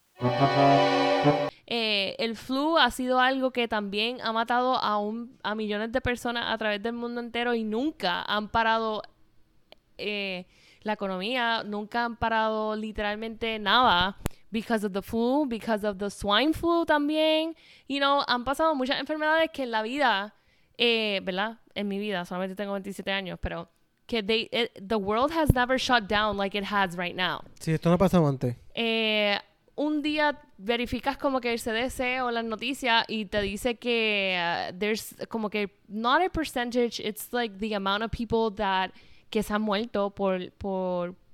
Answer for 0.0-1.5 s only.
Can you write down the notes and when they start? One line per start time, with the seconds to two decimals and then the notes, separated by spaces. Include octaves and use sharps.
0.22 B2 C#4 F#4 B4 D5 G5
0.39 C#3
0.55 C#3
1.24 D3